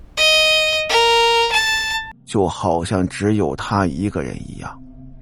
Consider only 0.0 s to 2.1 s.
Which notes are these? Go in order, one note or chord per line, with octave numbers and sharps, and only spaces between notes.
D#5
A#4
A5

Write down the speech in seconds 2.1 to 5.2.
就好像只有他一个人一样，